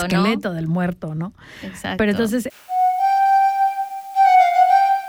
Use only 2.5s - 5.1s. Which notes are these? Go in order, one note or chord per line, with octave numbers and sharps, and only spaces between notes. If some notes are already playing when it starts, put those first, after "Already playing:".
F#5
G5
G5
F#5
F5
F#5
G5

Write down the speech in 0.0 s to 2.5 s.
¿no? esqueleto del muerto, ¿no? Exacto. Pero entonces